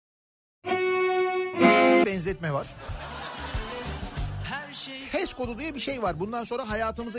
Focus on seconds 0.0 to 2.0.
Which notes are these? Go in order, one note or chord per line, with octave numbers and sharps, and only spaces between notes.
F#4
G#3 C4 F4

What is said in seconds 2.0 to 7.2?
benzetme var. Her şey HES kodu diye bir şey var. Bundan sonra hayatımıza